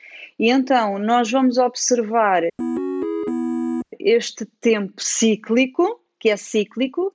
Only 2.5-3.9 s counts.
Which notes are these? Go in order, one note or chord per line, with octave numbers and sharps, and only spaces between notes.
B3 E4
C#4 F#4
E4 G#4
B3 E4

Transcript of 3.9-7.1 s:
este tempo cíclico, que é cíclico,